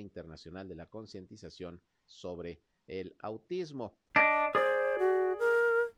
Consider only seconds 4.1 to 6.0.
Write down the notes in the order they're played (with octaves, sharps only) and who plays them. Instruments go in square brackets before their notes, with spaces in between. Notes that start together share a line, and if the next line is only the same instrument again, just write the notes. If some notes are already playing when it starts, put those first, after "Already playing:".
[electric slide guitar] D4 D#5
[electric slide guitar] G#4 D5 [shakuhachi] C5
[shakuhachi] F#4
A#4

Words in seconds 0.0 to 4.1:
Internacional de la Concientización sobre el autismo.